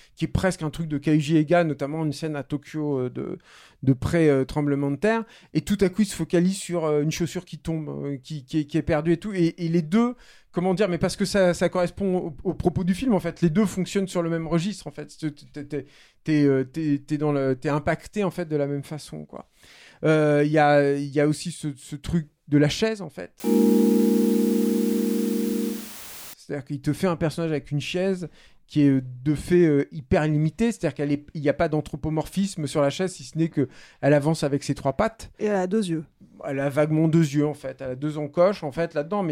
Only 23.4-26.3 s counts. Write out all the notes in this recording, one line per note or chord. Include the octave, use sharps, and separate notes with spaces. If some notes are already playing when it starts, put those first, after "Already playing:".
G#3 A#3 D4 E4 F#4 A#4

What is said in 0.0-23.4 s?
qui est presque un truc de Kaiji Ega, notamment une scène à Tokyo euh, de, de pré-tremblement de terre. Et tout à coup, il se focalise sur euh, une chaussure qui tombe, euh, qui, qui, est, perdue et tout. Et les deux, comment dire, mais parce que ça, correspond au, propos du film, en fait, les deux fonctionnent sur le même registre, en fait. T'es- euh, dans impacté, en fait, de la même façon, quoi. Euh, Il y, a, aussi ce, truc de la chaise, en fait.